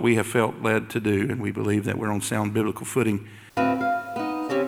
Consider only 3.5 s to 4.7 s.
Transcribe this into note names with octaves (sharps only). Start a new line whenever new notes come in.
D2 A2 C4 B4 F5
F5
B3 D#4
C#3 C4 C#4 G4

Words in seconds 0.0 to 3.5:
we have felt led to do, and we believe that we're on sound biblical footing